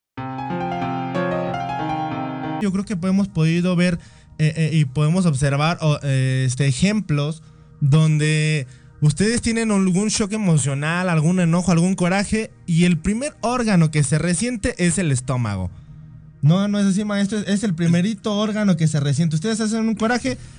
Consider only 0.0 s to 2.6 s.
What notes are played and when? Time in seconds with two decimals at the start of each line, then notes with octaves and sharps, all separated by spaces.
0.17 C3
0.38 G#5
0.50 F3
0.60 G5
0.71 F5
0.81 C3 G5
1.15 F3 C#5
1.31 D#5
1.47 C3
1.54 F5
1.60 G5
1.69 G#5
1.79 D#3
1.89 G5
2.11 C3
2.43 D#3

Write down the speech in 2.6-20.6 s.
Yo creo que hemos podido ver eh, eh, y podemos observar eh, este, ejemplos donde Ustedes tienen algún shock emocional, algún enojo, algún coraje y el primer órgano que se resiente es el estómago. No, no es así, maestro, es el primerito órgano que se resiente. Ustedes hacen un coraje